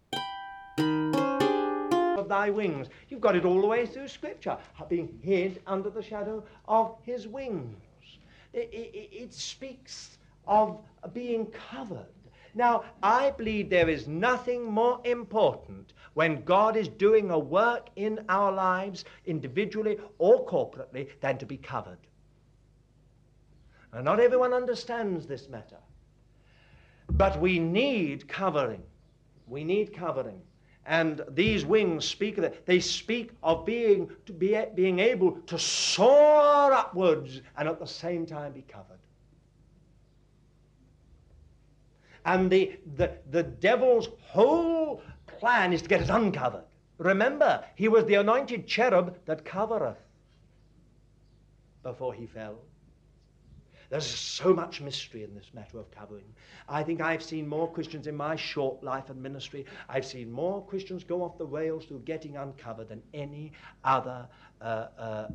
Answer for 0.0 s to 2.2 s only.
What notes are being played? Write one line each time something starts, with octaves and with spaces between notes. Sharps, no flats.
G5 B5
D#3 B5
C#4 C5
D4 G4 G#4
F4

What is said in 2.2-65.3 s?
of thy wings. You've got it all the way through Scripture, being hid under the shadow of his wings. It, it, it speaks of being covered. Now, I believe there is nothing more important when God is doing a work in our lives, individually or corporately, than to be covered. And not everyone understands this matter. But we need covering. We need covering. And these wings speak of it. They speak of being, to be, being able to soar upwards and at the same time be covered. And the, the, the devil's whole plan is to get us uncovered. Remember, he was the anointed cherub that covereth before he fell. There's so much mystery in this matter of covering. I think I've seen more Christians in my short life and ministry, I've seen more Christians go off the rails through getting uncovered than any other uh, uh,